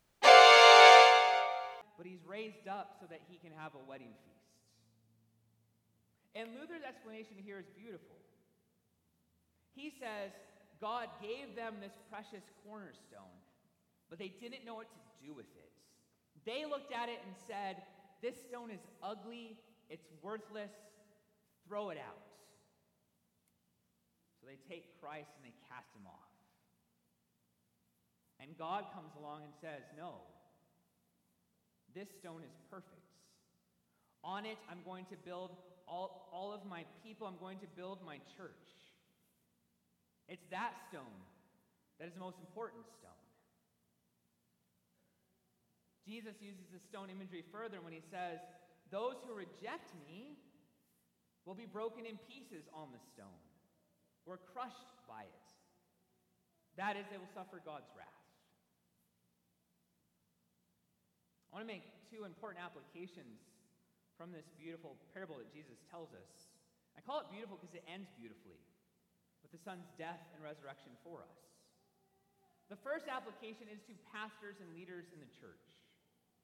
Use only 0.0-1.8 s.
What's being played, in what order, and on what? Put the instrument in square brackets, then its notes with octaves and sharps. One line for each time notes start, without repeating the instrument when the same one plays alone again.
[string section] G#4 A#4 C5 D5 F5 F#5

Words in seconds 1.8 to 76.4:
but he's raised up so that he can have a wedding feast. And Luther's explanation here is beautiful. He says, God gave them this precious cornerstone, but they didn't know what to do with it. They looked at it and said, This stone is ugly, it's worthless, throw it out. So they take Christ and they cast him off. And God comes along and says, No, this stone is perfect. On it, I'm going to build all, all of my people, I'm going to build my church. It's that stone that is the most important stone. Jesus uses the stone imagery further when he says, Those who reject me will be broken in pieces on the stone or crushed by it. That is, they will suffer God's wrath. I want to make two important applications from this beautiful parable that Jesus tells us I call it beautiful because it ends beautifully with the Son's death and resurrection for us. The first application is to pastors and leaders in the church.